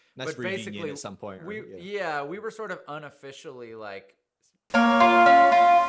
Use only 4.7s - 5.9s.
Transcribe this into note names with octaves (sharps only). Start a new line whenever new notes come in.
A#3 C#5
F4
C#4
F4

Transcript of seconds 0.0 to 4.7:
that's but basically at some point. We yeah. yeah, we were sort of unofficially like